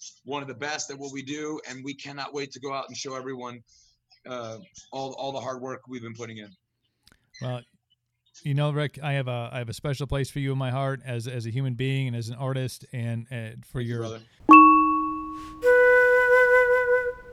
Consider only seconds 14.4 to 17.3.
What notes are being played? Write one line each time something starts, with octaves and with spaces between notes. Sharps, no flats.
D#4 C#6 E7
B4